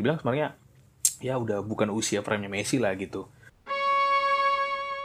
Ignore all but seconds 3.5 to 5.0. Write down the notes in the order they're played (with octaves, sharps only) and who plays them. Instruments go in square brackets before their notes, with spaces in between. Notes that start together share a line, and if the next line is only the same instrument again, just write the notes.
[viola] C#5 C#6